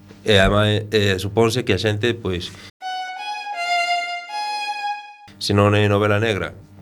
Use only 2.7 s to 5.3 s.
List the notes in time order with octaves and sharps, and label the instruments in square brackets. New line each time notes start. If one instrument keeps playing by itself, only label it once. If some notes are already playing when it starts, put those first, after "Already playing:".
[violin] F#5
G#5
F5
G#5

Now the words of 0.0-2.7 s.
E, ademais, eh, supónse que a xente, pois,